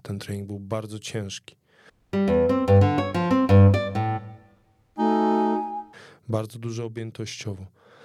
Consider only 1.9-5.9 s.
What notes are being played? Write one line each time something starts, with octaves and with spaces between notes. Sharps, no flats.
G3
E2
C4
G2
D3
C#5
F3
C4
G2
D5
A2
A3 D#4 F#4 G#5